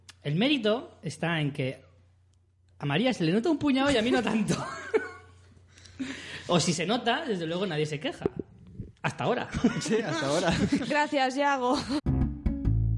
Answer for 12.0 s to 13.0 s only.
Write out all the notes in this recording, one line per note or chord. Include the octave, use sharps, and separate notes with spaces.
C2 F2
D4
C#4
A1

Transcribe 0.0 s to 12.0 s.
el mérito está en que a María se le nota un puñado y a mí no tanto. o si se nota, desde luego nadie se queja. Hasta ahora. Sí, hasta ahora. Gracias, Yago.